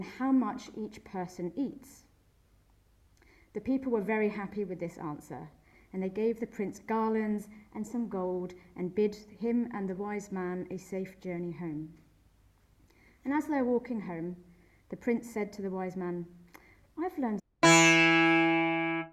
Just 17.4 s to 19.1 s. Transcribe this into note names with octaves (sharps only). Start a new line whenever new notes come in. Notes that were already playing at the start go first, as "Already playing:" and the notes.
E3 E4